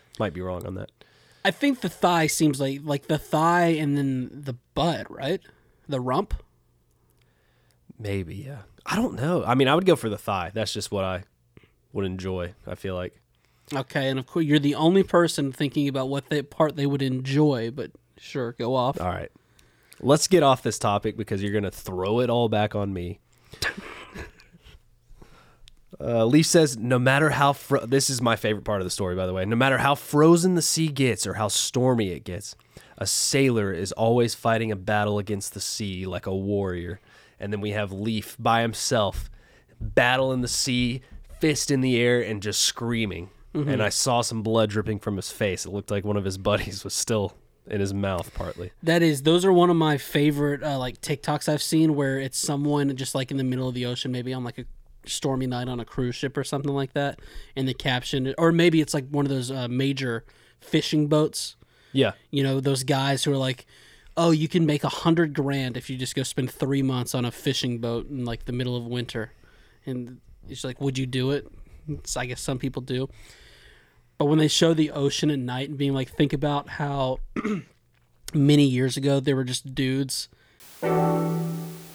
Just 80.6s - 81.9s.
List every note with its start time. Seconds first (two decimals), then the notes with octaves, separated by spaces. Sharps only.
80.83 E3 D4 F#4 G4 A4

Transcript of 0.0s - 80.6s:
Might be wrong on that. I think the thigh seems like like the thigh and then the butt, right? The rump. Maybe, yeah. I don't know. I mean, I would go for the thigh. That's just what I would enjoy. I feel like. Okay, and of course you're the only person thinking about what they, part they would enjoy. But sure, go off. All right. Let's get off this topic because you're going to throw it all back on me. Uh, Leif says, no matter how, fro- this is my favorite part of the story, by the way. No matter how frozen the sea gets or how stormy it gets, a sailor is always fighting a battle against the sea like a warrior. And then we have Leif by himself, battle in the sea, fist in the air, and just screaming. And I saw some blood dripping from his face. It looked like one of his buddies was still in his mouth, partly. That is, those are one of my favorite uh, like TikToks I've seen where it's someone just like in the middle of the ocean, maybe on like a stormy night on a cruise ship or something like that, and the caption, or maybe it's like one of those uh, major fishing boats. Yeah. You know, those guys who are like, "Oh, you can make a hundred grand if you just go spend three months on a fishing boat in like the middle of winter," and it's like, "Would you do it?" It's, I guess some people do. But when they show the ocean at night and being like, think about how many years ago there were just dudes